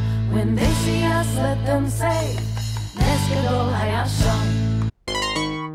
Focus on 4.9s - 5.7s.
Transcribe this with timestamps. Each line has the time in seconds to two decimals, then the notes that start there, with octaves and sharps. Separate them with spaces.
5.07 G#1 C6
5.15 B5
5.22 A#5 C6
5.35 D#3 B5 C#6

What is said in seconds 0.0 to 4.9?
When they see us, let them say, Nes Gadol Hayasham.